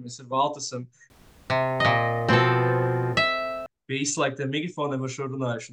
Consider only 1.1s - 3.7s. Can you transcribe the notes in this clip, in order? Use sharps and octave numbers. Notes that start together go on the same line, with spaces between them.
C3
A#2 D#5
B2 F3 C4 A4
E5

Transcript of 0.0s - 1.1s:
Mēs ar Valtu esam